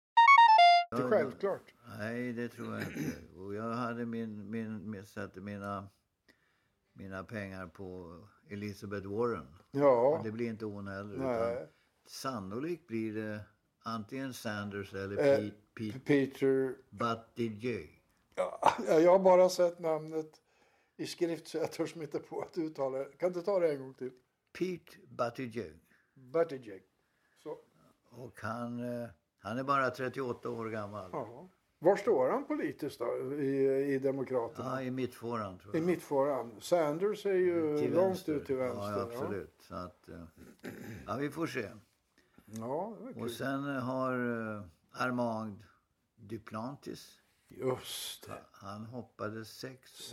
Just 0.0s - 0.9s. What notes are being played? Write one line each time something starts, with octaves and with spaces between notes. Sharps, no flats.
A#5
C#6
A#5
A5
F5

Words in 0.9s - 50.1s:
Ja, självklart. Nej, det tror jag inte. Och jag hade min, min, min, satte mina, mina pengar på Elizabeth Warren. Ja, Det blir inte hon heller. Utan nej. sannolikt blir det antingen Sanders eller Eh, Pete, Pete Peter. Buttigieg. Ja, jag har bara sett namnet i skrift så jag törs inte på att uttala det. Kan du ta det en gång till? Pete Buttigieg. Buttigieg. Så. Och han, eh, han är bara 38 år gammal. Ja. Var står han politiskt då i, i Demokraterna? Ja, i mittfåran tror I jag. mittfåran. Sanders är ju Till långt vänster. ut till vänster. Ja, absolut. Så att, eh, ja, vi får se. Ja, det Och sen eh, har eh, Armand Duplantis. Just det. Han hoppade 6